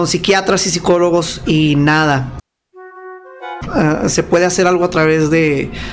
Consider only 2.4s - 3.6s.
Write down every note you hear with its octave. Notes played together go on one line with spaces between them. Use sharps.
F#4
F#4
C5
F4 B4 F#5 G#5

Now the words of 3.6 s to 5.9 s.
Ah, ¿Se puede hacer algo a través de,